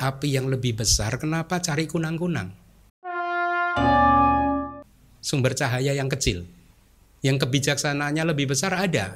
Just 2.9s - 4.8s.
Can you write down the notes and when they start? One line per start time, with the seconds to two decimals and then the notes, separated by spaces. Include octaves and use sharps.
3.06 F4
3.76 D2 A#2 B3 C#4 D5 G#5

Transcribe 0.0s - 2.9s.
api yang lebih besar, kenapa cari kunang-kunang?